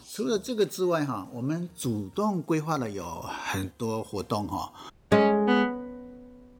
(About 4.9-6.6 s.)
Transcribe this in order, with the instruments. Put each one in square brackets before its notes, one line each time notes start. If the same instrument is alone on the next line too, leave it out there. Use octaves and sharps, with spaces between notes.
[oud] G#3 [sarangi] C#4
[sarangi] B3